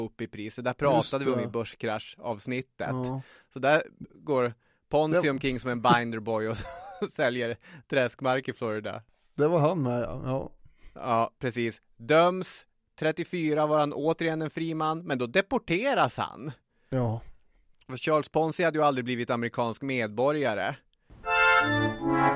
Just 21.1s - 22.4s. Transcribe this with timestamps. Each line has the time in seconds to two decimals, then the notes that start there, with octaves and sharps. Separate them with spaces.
21.26 A4 C5 F5 A5 E6
21.61 A2 D4 A6
22.00 C#3 C4 C#4 E4